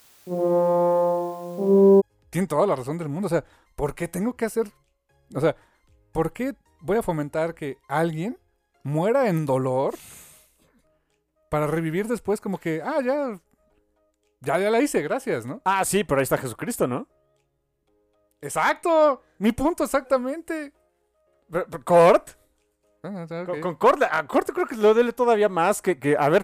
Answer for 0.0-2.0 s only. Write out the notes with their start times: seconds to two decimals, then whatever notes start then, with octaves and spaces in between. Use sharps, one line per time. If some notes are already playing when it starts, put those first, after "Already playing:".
0.28 F3
1.58 G3